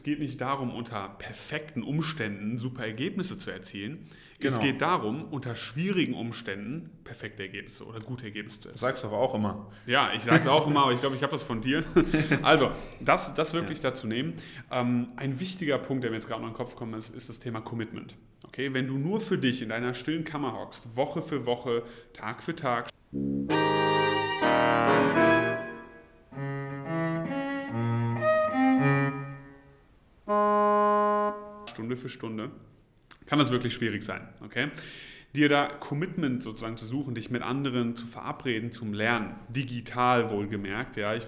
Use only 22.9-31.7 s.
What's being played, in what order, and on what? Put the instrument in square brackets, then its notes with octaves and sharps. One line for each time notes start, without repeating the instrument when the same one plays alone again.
[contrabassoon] C#2
[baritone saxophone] G#2 [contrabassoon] D#3 [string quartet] G4 G5 A#5
[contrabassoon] D#1 [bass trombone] A#2 [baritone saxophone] D#4 [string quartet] B5
[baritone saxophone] C#3 [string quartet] E3 D4 D#4
[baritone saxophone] A#2 [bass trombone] E4 [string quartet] G4 G#5
[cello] C#3
E3
C#4
A#2
D#5
C4
C#3
[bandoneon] G#3